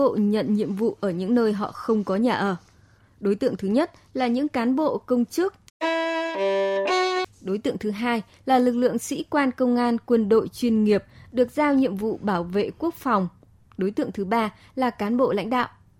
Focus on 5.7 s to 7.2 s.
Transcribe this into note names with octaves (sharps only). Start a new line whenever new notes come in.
E4
G3
F#4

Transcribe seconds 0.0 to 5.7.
bộ nhận nhiệm vụ ở những nơi họ không có nhà ở. Đối tượng thứ nhất là những cán bộ công chức,